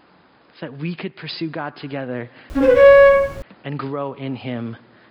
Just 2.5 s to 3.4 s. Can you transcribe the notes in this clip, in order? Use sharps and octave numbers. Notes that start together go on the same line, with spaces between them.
C#4
C5
B4
C#5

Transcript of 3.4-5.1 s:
and grow in Him